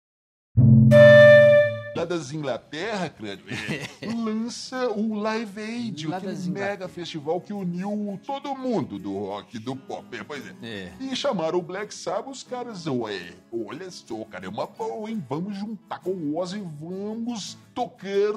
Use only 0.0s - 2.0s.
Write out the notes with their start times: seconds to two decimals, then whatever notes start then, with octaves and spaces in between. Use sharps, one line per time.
0.57 A2 C3 A3
0.91 D5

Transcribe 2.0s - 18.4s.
lá das Inglaterra, crânio, lança o Live Aid, Lá aquele mega festival que uniu todo mundo do rock, do pop, é, pois é. É. E chamaram o Black Sabbath, os caras, ué, olha só, cara, é uma boa, hein? Vamos juntar com o Ozzy, vamos tocar